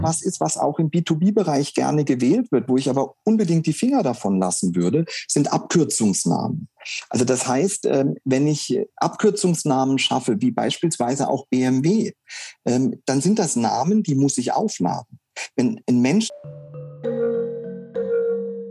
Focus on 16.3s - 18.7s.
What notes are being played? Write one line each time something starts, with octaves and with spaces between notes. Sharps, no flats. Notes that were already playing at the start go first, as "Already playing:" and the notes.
Already playing: D5
D3
D3
A#3 A#4 C5
F#3
F#3
G3 A#4 C5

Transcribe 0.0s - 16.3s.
was ist, was auch im B2B-Bereich gerne gewählt wird, wo ich aber unbedingt die Finger davon lassen würde, sind Abkürzungsnamen. Also das heißt, ähm, wenn ich Abkürzungsnamen schaffe, wie beispielsweise auch BMW, ähm, dann sind das Namen, die muss ich aufladen. Wenn ein Mensch